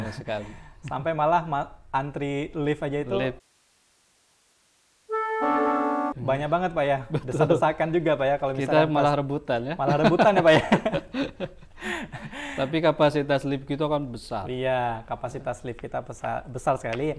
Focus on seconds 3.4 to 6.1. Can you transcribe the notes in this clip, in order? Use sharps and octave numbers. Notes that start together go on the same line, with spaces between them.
A4
B3 C#4 D4